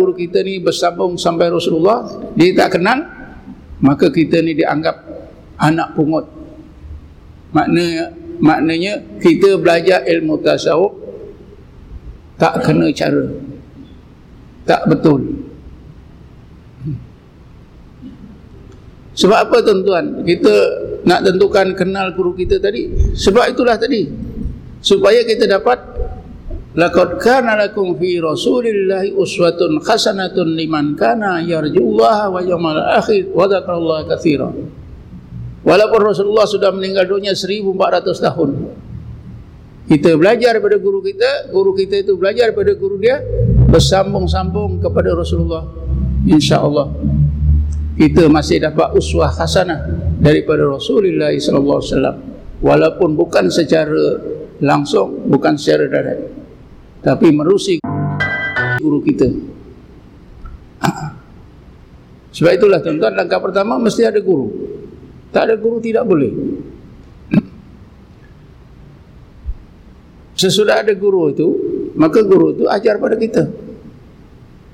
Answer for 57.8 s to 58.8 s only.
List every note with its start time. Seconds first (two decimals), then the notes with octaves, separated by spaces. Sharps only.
57.84 G2 D3
58.20 G6 B6
58.56 B2 F#6 A6